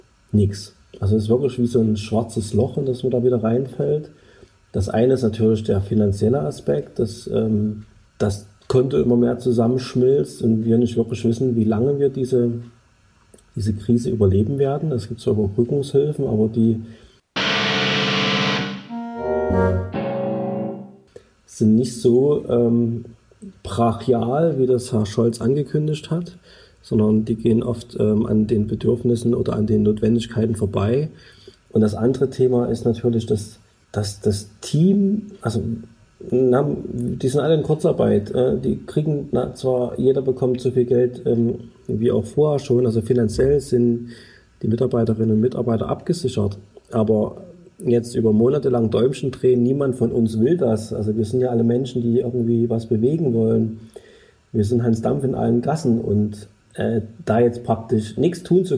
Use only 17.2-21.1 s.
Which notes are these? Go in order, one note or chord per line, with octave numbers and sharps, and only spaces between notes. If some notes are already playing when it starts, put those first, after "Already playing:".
C2 D3
A#3
D#2 B2 A#4
F#2 F#3 A#3
A2 C3 G3 A3 C#5